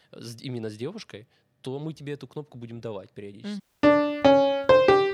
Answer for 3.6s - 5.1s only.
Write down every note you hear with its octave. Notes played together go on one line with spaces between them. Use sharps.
D4
C#4
C5
G4